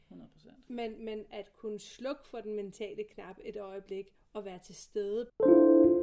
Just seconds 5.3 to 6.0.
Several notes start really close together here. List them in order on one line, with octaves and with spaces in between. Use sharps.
A4 C5 D4 F4 E4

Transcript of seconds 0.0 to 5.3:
100 procent. Men, men at kunne slukke for den mentale knap et øjeblik, og være til stede